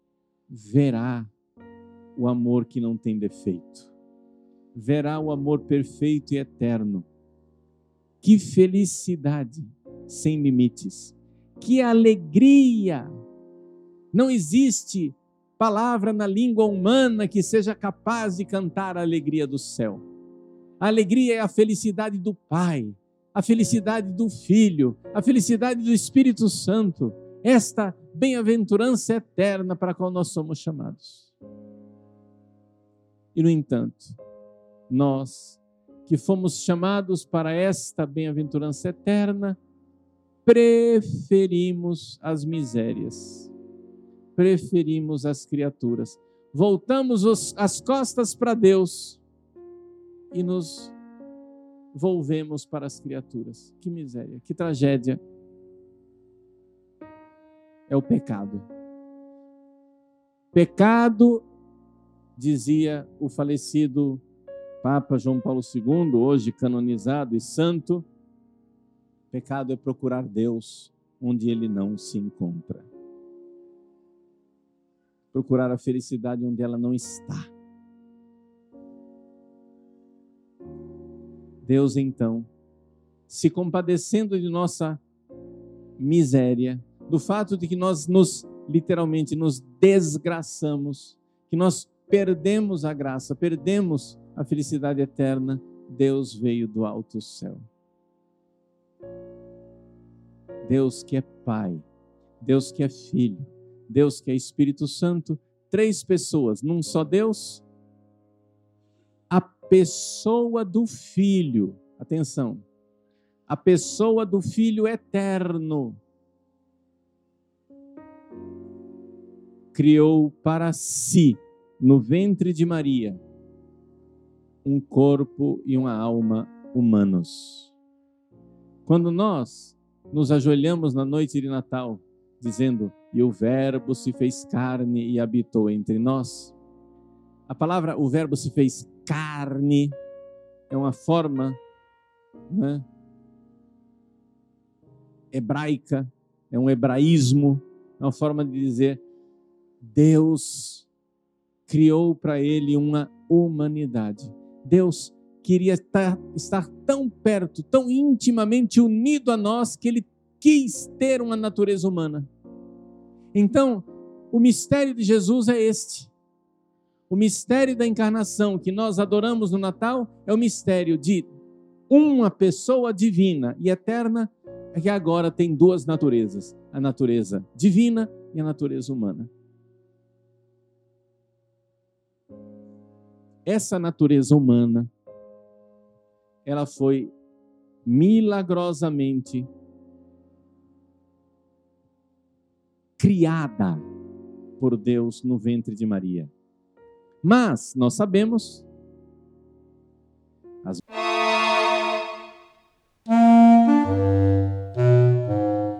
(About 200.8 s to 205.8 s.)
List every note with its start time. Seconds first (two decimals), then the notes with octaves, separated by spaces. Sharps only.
200.94 A3 F4 E5 A#5 C#6 D#6
203.09 A#3
203.67 D4
203.85 G2
204.77 B2
205.27 G#2